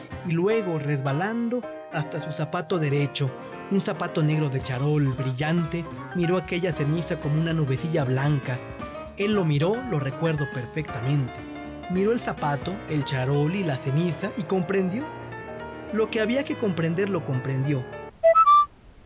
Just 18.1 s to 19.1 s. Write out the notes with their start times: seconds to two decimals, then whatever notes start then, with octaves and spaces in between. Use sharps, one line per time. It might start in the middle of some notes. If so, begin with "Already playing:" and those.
18.24 E5
18.35 E6
18.46 D6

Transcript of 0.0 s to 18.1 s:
y luego resbalando hasta su zapato derecho, un zapato negro de charol brillante, miró aquella ceniza como una nubecilla blanca. Él lo miró, lo recuerdo perfectamente. Miró el zapato, el charol y la ceniza y comprendió. Lo que había que comprender lo comprendió